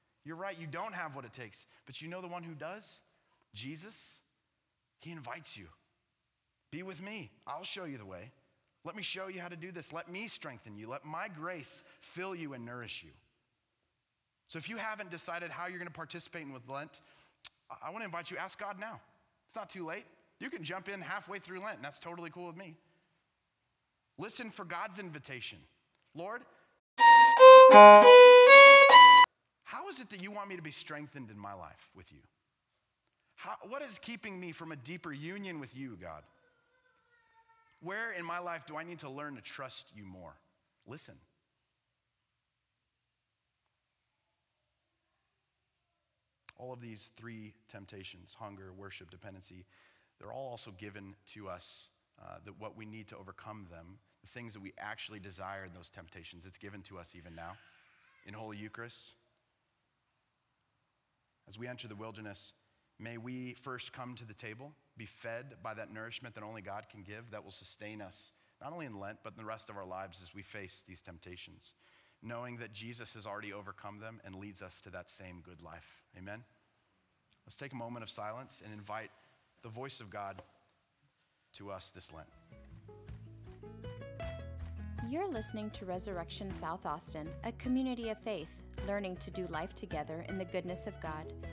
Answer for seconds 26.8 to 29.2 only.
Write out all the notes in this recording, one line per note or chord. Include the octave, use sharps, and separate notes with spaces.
A#5
C5
G#3
B4
C#5
B5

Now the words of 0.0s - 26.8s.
You're right, you don't have what it takes, but you know the one who does? Jesus. He invites you. Be with me. I'll show you the way. Let me show you how to do this. Let me strengthen you. Let my grace fill you and nourish you. So if you haven't decided how you're going to participate in with Lent, I want to invite you ask God now. It's not too late. You can jump in halfway through Lent, and that's totally cool with me. Listen for God's invitation. Lord,